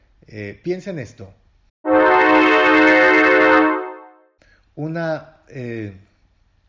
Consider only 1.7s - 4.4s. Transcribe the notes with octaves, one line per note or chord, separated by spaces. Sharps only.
D#4 F#4 A4 C5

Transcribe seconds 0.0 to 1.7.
eh, piensen esto,